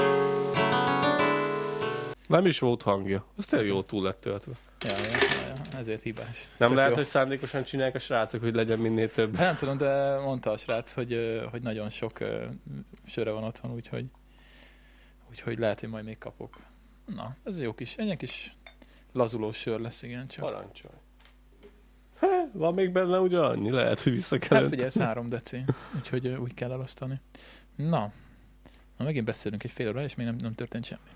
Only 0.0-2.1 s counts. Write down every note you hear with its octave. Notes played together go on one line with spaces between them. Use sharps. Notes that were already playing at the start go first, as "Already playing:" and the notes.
Already playing: C#3 F#3 A3 G#4
C#3 F#3 A3 E4
B3
C#4
D4
D3 G#3 E4
B2 A3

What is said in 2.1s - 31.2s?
Nem is volt hangja. Az tényleg jó túl lett töltve. Ja, ja, ja, ezért hibás. Nem Tök lehet, jó. hogy szándékosan csinálják a srácok, hogy legyen minél több. Nem tudom, de mondta a srác, hogy, hogy nagyon sok söre van otthon, úgyhogy, úgyhogy lehet, hogy majd még kapok. Na, ez jó kis, egy kis lazulós sör lesz, igen, csak. Parancsolj. Há, van még benne ugye annyi? Lehet, hogy vissza Hát kell. figyelj, ez 3 deci, úgyhogy úgy kell elosztani. Na, na megint beszélünk egy fél óra, és még nem, nem történt semmi.